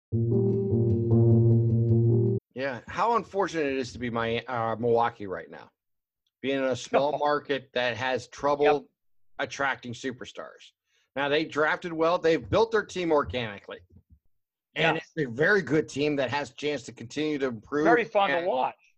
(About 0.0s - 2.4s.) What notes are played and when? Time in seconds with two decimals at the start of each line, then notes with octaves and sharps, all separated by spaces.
0.12 A#2
0.31 G3
0.51 G3
0.70 A#2
0.91 A#2
1.11 A#2
1.31 A#2
1.51 A#2
1.69 A#2
1.89 A#2
2.10 G3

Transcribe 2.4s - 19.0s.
Yeah, how unfortunate it is to be my uh, Milwaukee right now, being in a small market that has trouble Yep. attracting superstars. Now they drafted well; they've built their team organically. And Yeah. it's a very good team that has a chance to continue to improve. Very fun and- to watch.